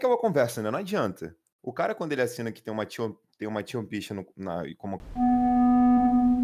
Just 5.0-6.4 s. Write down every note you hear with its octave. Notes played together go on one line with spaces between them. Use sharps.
B3